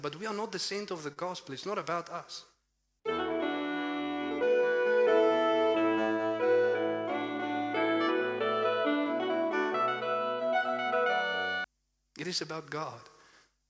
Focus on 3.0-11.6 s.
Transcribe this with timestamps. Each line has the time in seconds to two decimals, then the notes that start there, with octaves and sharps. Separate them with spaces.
3.06 E2 A4
3.18 F#4
3.29 E2 E4
3.40 D4 F#4
3.51 E3
3.73 E3
3.96 E2
4.17 E2
4.31 A4
4.40 A3 F#4 B4
4.62 E3
4.84 A3
5.06 E2 E4 A4
5.29 E2
5.51 E2
5.74 A2 E4
5.96 A2
6.18 A2
6.40 A2 F#4 B4
6.62 A2
6.73 E4 A4
6.85 E3
7.07 A2 D4 F#4
7.29 A2
7.40 D4 F#4
7.51 A2
7.73 E3 E4 A4
7.96 B3 D5
8.06 F#4 B4
8.18 A2
8.40 A3 A4 D5
8.63 A3 B4 E5
8.84 A3 D4
9.06 B2 E4
9.20 F#4
9.28 A3 E4
9.51 A3 D4 F#4
9.73 B2 E5
9.88 F#5
9.95 A3
10.01 B4 E5
10.18 B2
10.40 B2 E5
10.53 F#5
10.62 B2 E5
10.79 F#5
10.84 A3
10.92 B4 E5
11.07 F#3 D5 F#5
11.28 F#2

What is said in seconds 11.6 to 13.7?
It is about God.